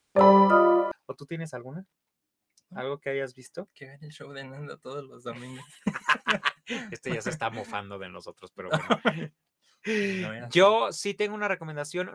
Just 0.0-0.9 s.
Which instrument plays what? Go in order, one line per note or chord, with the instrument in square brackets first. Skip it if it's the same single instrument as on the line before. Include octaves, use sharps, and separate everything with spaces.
[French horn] G3 [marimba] C5 E6 [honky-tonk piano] D5 B5
[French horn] F4 [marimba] D#5 D#6 F6